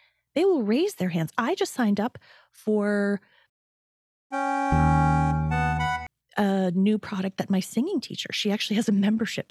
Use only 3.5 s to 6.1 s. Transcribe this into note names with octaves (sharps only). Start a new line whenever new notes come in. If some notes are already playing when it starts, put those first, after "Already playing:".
C#4 G5
D#2
B3 F#5 A5
F#5 B5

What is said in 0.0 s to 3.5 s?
They will raise their hands. I just signed up for